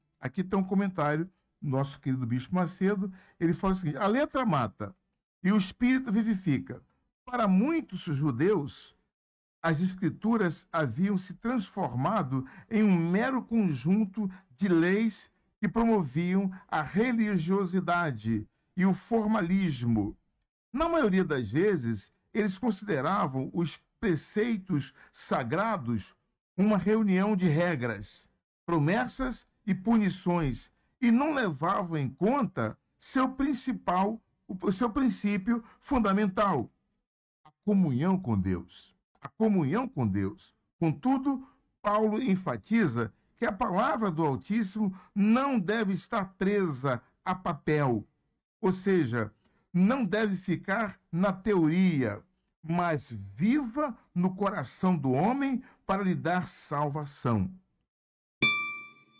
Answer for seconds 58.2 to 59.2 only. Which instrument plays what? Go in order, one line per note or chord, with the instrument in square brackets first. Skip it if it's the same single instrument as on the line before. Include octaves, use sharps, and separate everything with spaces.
[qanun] D6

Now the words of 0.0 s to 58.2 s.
Aqui tem um comentário, nosso querido Bispo Macedo, ele fala o seguinte: a letra mata e o espírito vivifica. Para muitos judeus, as escrituras haviam se transformado em um mero conjunto de leis que promoviam a religiosidade e o formalismo. Na maioria das vezes, eles consideravam os preceitos sagrados uma reunião de regras, promessas e punições e não levavam em conta seu principal, o seu princípio fundamental, a comunhão com Deus. A comunhão com Deus. Contudo, Paulo enfatiza que a palavra do Altíssimo não deve estar presa a papel, ou seja, não deve ficar na teoria, mas viva no coração do homem para lhe dar salvação.